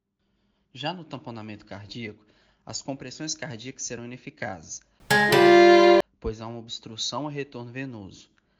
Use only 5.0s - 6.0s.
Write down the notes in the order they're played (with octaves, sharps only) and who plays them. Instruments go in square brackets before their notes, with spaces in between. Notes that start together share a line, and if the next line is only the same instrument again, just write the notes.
[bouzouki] G#3
[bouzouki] G3 [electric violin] F4